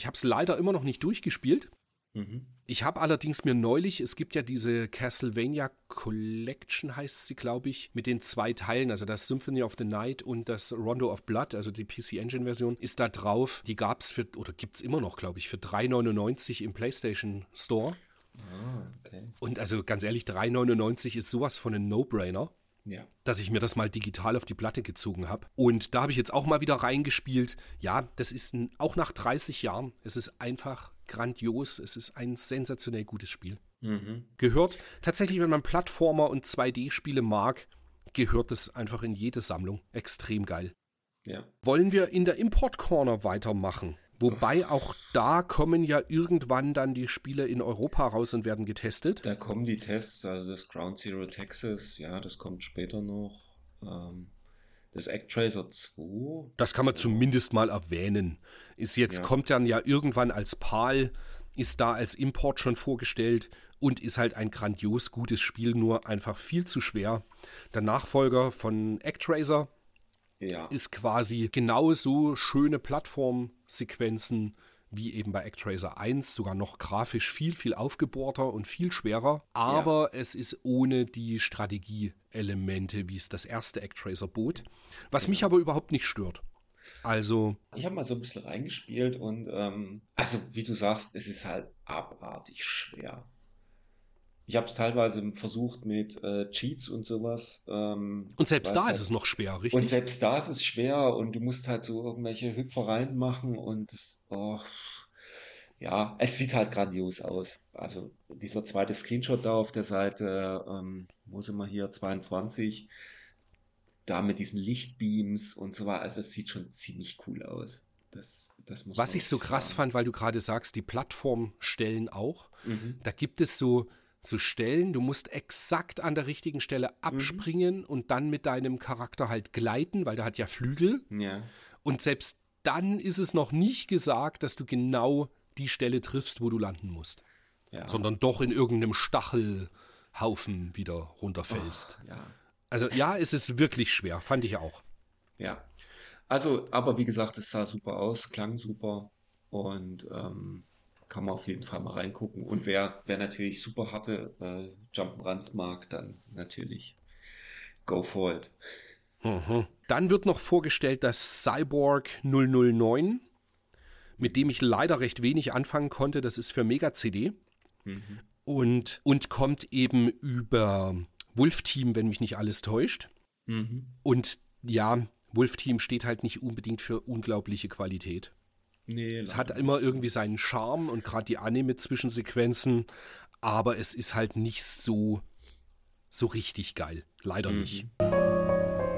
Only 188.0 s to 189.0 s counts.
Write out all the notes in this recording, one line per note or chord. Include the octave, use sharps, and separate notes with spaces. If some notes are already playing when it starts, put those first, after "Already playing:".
Already playing: G#2 F3 D#5
C#5
D5
C#5
C5